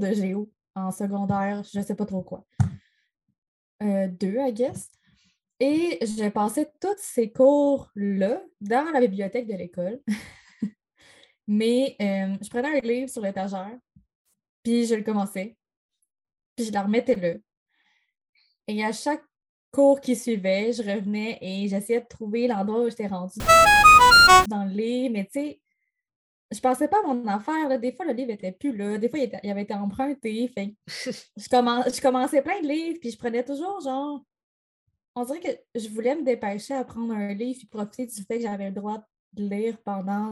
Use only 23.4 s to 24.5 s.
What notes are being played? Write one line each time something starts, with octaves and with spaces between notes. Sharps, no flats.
E5
G#5
D#6
B4
F6
F#4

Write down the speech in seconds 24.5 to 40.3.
dans le livre. Mais tu sais, je pensais pas à mon affaire. Des fois, le livre était plus là. Des fois, il, avait été emprunté. Fait je, je commençais plein de livres, puis je prenais toujours genre on dirait que je voulais me dépêcher à prendre un livre et profiter du fait que j'avais le droit de lire pendant